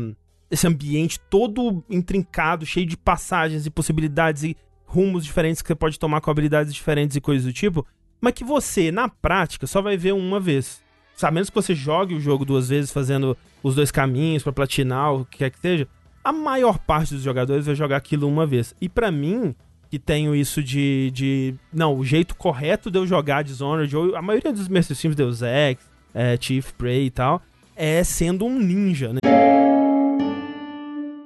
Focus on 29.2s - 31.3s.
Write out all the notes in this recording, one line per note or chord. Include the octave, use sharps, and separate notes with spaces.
A#3 C#4 A4 C#5 D#5 F5
D4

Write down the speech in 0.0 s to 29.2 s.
esse ambiente todo intrincado, cheio de passagens e possibilidades e rumos diferentes que você pode tomar com habilidades diferentes e coisas do tipo, mas que você, na prática, só vai ver uma vez. A menos que você jogue o jogo duas vezes fazendo os dois caminhos pra platinar, o que quer que seja, a maior parte dos jogadores vai jogar aquilo uma vez. E pra mim, que tenho isso de, de. Não, o jeito correto de eu jogar Dishonored, ou a maioria dos meus Sims Deus Ex, é, Chief Prey e tal, é sendo um ninja, né?